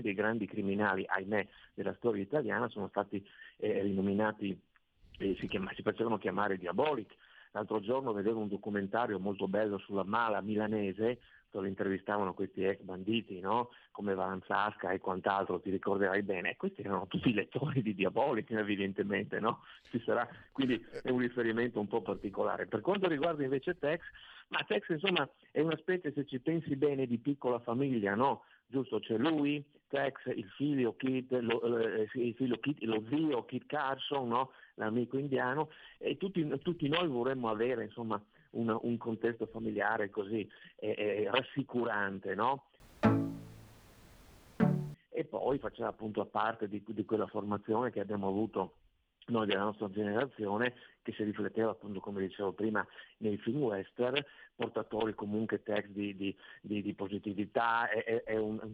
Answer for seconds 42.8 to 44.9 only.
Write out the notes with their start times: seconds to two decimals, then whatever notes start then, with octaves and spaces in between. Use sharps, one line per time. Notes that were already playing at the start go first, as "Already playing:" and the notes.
43.03 A2 E3 A3 C#4 D5
44.60 D3 F#3 A3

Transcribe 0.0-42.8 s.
dei grandi criminali, ahimè, della storia italiana sono stati eh, rinominati, eh, si, chiama, si facevano chiamare Diabolic. L'altro giorno vedevo un documentario molto bello sulla mala milanese dove intervistavano questi ex banditi, no? come Valanzasca e quant'altro, ti ricorderai bene, questi erano tutti lettori di Diabolic evidentemente, no? sarà, quindi è un riferimento un po' particolare. Per quanto riguarda invece Tex, ma Tex insomma è una specie, se ci pensi bene, di piccola famiglia, no? giusto? C'è lui, Tex, il figlio Kit, lo, eh, il figlio Kit, lo zio Kit Carson, no? l'amico indiano, e tutti, tutti noi vorremmo avere insomma, un, un contesto familiare così eh, rassicurante, no?